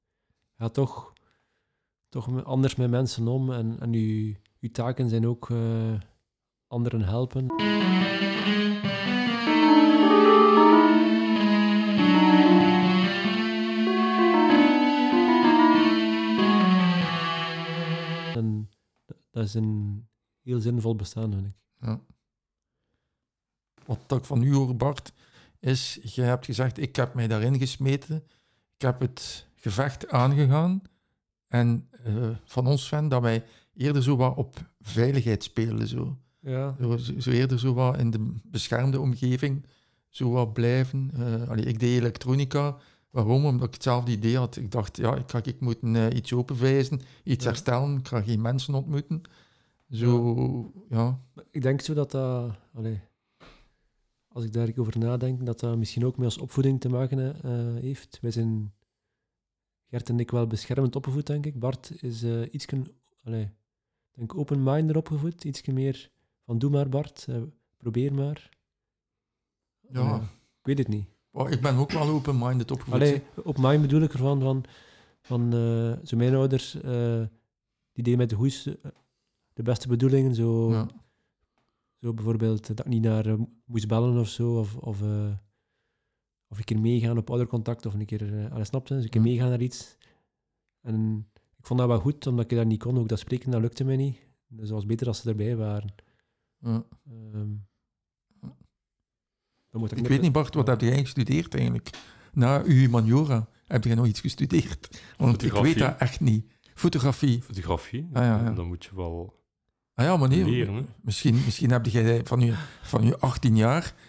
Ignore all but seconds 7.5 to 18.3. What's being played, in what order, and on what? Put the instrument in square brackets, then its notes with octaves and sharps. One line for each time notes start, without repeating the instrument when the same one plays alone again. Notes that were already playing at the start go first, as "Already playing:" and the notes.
Already playing: [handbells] E4
[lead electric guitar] G#3
F#3
G3
G3
A3
G#3
G3
B3
A#3
[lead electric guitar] A3 [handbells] D#4
[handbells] D#4
D4
D4
G4
G#4
G4 A4
G#4
D#4
E4
[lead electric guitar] G#3
[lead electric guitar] F#3 [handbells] D4
[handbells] D#4
D4
F4
[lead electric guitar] F#3
F#3
G3
A3
[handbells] F#4
F#4
F4
D#4
[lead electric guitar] B3 [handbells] D4
[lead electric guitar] B3 [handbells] F4
[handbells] E4
[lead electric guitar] A#3 [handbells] D#4
[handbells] E4
[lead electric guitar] A3
[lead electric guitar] G#3 [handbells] F#4
[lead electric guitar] F#3
F3
E3